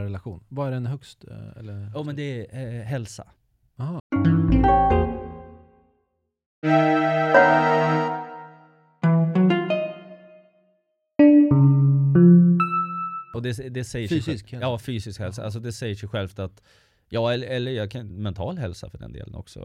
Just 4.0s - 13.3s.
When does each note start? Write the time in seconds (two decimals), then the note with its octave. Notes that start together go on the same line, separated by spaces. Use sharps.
4.12 G2 C#4 D#4
4.25 E3
4.48 A1 C4
4.64 G4 C#5
4.90 E2 A#3 F#4 G#4 C5
6.63 D#3 E5 G5
7.34 B3 A#4 C#5 F#5 A#5
9.03 E3
9.35 F#3
9.50 F4
9.70 D#5
11.19 D4
11.51 C#3
12.15 F3
12.60 E6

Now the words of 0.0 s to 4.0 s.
relation. Vad är den högst? eh, Eller? Ja men det är eh, hälsa. Aha.